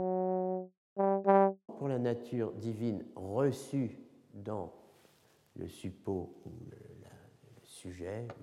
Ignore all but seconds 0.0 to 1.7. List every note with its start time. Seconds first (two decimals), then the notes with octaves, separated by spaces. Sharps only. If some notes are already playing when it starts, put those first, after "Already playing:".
Already playing: F#3
0.98 G3
1.26 G3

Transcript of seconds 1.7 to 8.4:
pour la nature divine reçue dans le suppôt ou le, sujet,